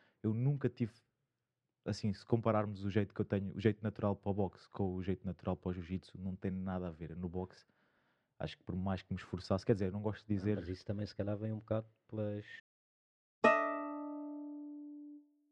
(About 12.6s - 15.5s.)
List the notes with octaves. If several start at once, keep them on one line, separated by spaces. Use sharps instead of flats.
D4 D#5 E5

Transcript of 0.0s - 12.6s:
Eu nunca tive assim, se compararmos o jeito que eu tenho, o jeito natural para o boxe com o jeito natural para o jiu-jitsu, não tem nada a ver. No boxe, acho que por mais que me esforçasse, quer dizer, não gosto de dizer. Mas isso também, se calhar, vem um bocado pelas,